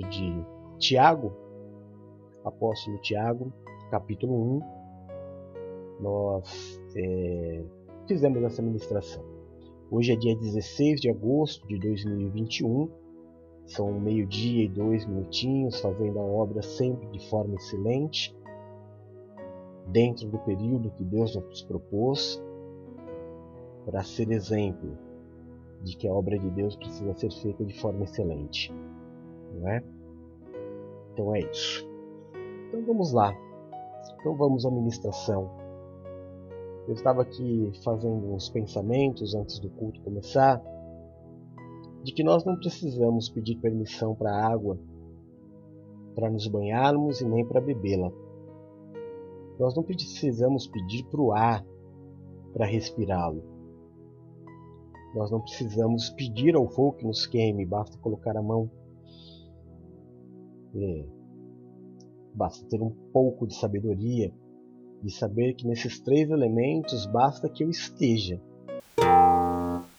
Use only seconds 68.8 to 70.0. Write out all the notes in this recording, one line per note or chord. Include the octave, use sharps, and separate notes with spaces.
F2 A#4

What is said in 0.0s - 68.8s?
de Tiago, apóstolo Tiago, capítulo 1. Nós é, fizemos essa ministração. Hoje é dia 16 de agosto de 2021, são meio-dia e dois minutinhos, fazendo a obra sempre de forma excelente, dentro do período que Deus nos propôs, para ser exemplo de que a obra de Deus precisa ser feita de forma excelente, não é? Então é isso. Então vamos lá. Então vamos à ministração. Eu estava aqui fazendo uns pensamentos antes do culto começar, de que nós não precisamos pedir permissão para a água para nos banharmos e nem para bebê-la. Nós não precisamos pedir para o ar para respirá-lo. Nós não precisamos pedir ao fogo que nos queime, basta colocar a mão. É. Basta ter um pouco de sabedoria de saber que nesses três elementos basta que eu esteja